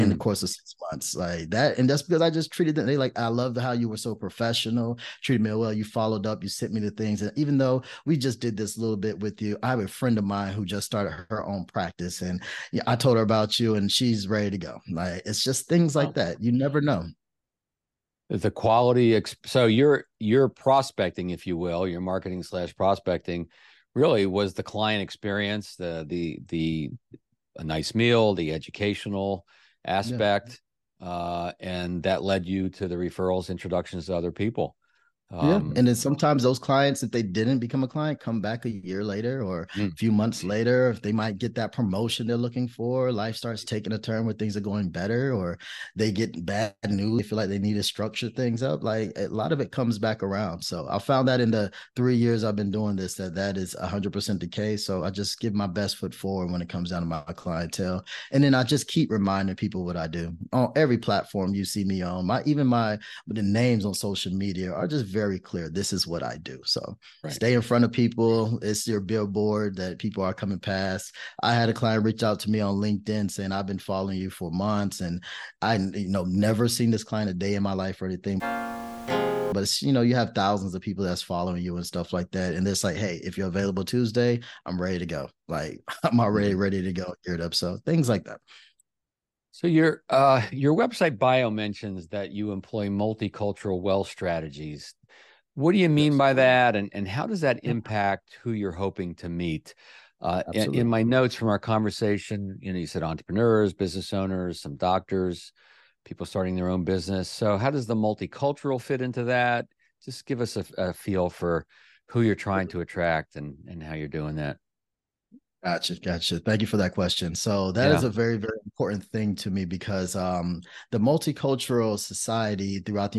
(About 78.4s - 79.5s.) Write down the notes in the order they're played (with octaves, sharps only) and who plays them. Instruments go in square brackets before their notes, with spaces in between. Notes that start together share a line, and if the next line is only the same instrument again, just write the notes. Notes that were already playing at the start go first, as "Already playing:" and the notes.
Already playing: [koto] A#3 C#4 F4 C5
C3 F3 G#3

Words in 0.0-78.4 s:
in the mm. course of six months. Like that, and that's because I just treated them. They like, I love how you were so professional, treated me well. You followed up, you sent me the things. And even though we just did this little bit with you, I have a friend of mine who just started her own practice. And yeah, I told her about you and she's ready to go. Like it's just things like that. You never know. The quality so your your prospecting, if you will, your marketing slash prospecting really was the client experience, the the the a nice meal, the educational aspect, yeah. uh, and that led you to the referrals, introductions to other people. Um, yeah. And then sometimes those clients, if they didn't become a client, come back a year later or mm. a few months later. If they might get that promotion they're looking for, life starts taking a turn where things are going better, or they get bad news. They feel like they need to structure things up. Like a lot of it comes back around. So I found that in the three years I've been doing this, that that is 100% the case. So I just give my best foot forward when it comes down to my clientele. And then I just keep reminding people what I do on every platform you see me on. My even my the names on social media are just very very clear this is what I do. So right. stay in front of people. It's your billboard that people are coming past. I had a client reach out to me on LinkedIn saying, I've been following you for months and I, you know, never seen this client a day in my life or anything.